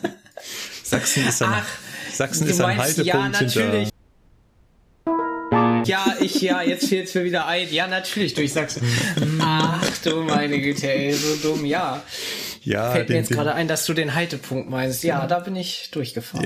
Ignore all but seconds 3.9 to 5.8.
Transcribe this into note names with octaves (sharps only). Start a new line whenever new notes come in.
E4
A#4
A#2 G#4 A5 D6